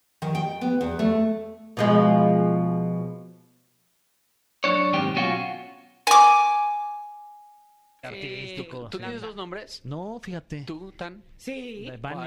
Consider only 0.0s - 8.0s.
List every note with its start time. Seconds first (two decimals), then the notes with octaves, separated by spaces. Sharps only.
0.22 D#3
0.35 G5
0.61 B3
0.81 E2
0.99 A3
1.77 B2 F3 G#3
4.64 F#2 D4 C#5
4.93 B1 G#2 D#3 C4 G4
5.16 B2 F#3 C#4 F4 F#4
6.07 G#5 D6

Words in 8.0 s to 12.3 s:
artístico. ¿Tú tienes Lambda. dos nombres? No, fíjate. ¿Tú, Tan? Sí.